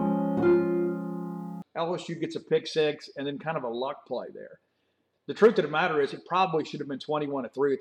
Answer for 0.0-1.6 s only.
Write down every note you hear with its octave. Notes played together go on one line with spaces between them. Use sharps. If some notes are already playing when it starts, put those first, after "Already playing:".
Already playing: F3 G#3 C#4
F#4
F4